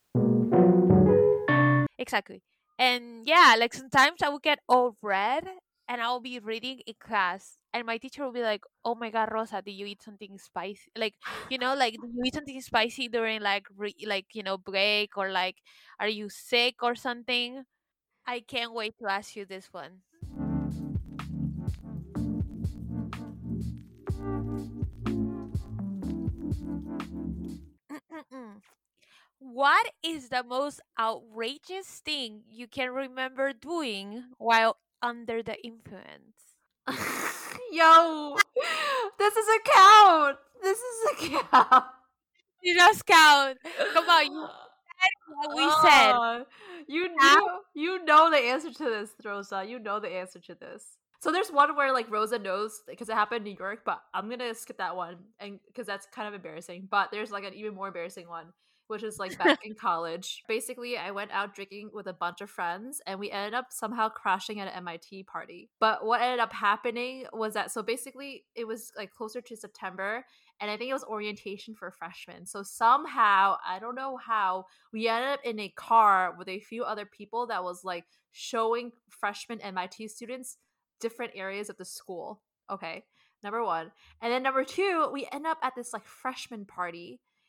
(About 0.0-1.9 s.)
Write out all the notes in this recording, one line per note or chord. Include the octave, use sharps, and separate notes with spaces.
B2 G#3 A#3
F3 F#3 B3 F4 F#4
E2 G#2 D3 F#3
G#4 B4
C3 D4 C#6 A6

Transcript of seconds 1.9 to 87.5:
Exactly. And yeah, like sometimes I would get all red, and I will be reading in class, and my teacher will be like, "Oh my God, Rosa, did you eat something spicy? Like, you know, like did you eat something spicy during like re- like you know break or like are you sick or something?" I can't wait to ask you this one. What is the most outrageous thing you can remember doing while under the influence? Yo, this is a count. This is a count. You just count. Come on, you what we said. Oh, you know, you know the answer to this, Rosa. You know the answer to this. So there's one where like Rosa knows because it happened in New York, but I'm gonna skip that one and because that's kind of embarrassing. But there's like an even more embarrassing one, which is like back in college. Basically, I went out drinking with a bunch of friends, and we ended up somehow crashing at an MIT party. But what ended up happening was that so basically it was like closer to September, and I think it was orientation for freshmen. So somehow I don't know how we ended up in a car with a few other people that was like showing freshman MIT students different areas of the school. Okay, number one. And then number two, we end up at this like freshman party